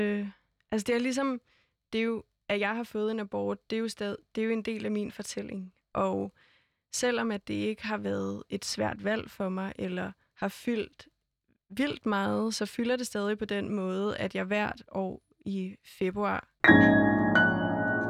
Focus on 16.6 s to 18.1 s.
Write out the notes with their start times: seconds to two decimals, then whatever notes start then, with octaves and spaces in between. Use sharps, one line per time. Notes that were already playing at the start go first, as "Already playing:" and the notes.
16.64 A#6
16.68 A#1 G#2 G#3 C#4 G#6
17.35 F#6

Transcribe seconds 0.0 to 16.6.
Øh, altså det er ligesom... Det er jo, at jeg har fået en abort, det er jo, stadig, det er jo en del af min fortælling. Og selvom at det ikke har været et svært valg for mig, eller har fyldt vildt meget, så fylder det stadig på den måde, at jeg hvert år i februar